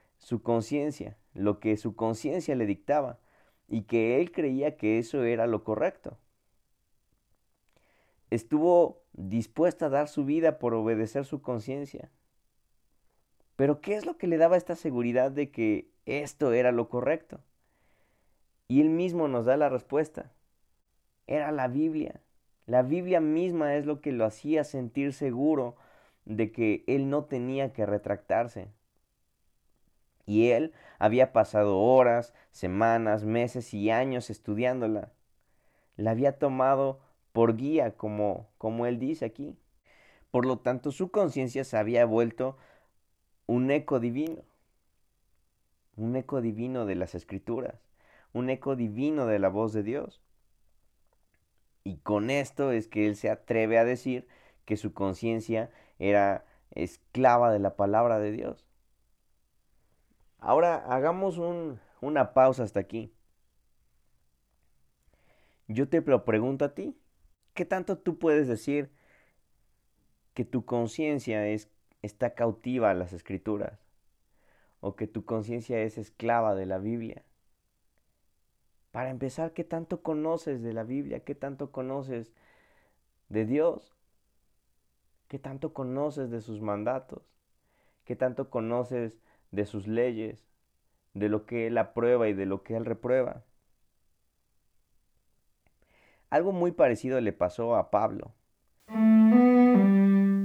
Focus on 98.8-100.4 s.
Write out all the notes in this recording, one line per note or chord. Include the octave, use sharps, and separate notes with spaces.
A3
B3
G3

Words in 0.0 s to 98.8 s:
su conciencia, lo que su conciencia le dictaba, y que él creía que eso era lo correcto. Estuvo dispuesta a dar su vida por obedecer su conciencia. Pero ¿qué es lo que le daba esta seguridad de que esto era lo correcto? Y él mismo nos da la respuesta. Era la Biblia. La Biblia misma es lo que lo hacía sentir seguro de que él no tenía que retractarse. Y él había pasado horas, semanas, meses y años estudiándola. La había tomado por guía, como, como él dice aquí. Por lo tanto, su conciencia se había vuelto un eco divino. Un eco divino de las escrituras. Un eco divino de la voz de Dios. Y con esto es que él se atreve a decir que su conciencia era esclava de la palabra de Dios. Ahora hagamos una pausa hasta aquí. Yo te lo pregunto a ti, ¿qué tanto tú puedes decir que tu conciencia está cautiva a las escrituras? ¿O que tu conciencia es esclava de la Biblia? Para empezar, ¿qué tanto conoces de la Biblia? ¿Qué tanto conoces de Dios? ¿Qué tanto conoces de sus mandatos? ¿Qué tanto conoces de sus leyes? De lo que Él aprueba y de lo que Él reprueba. Algo muy parecido le pasó a Pablo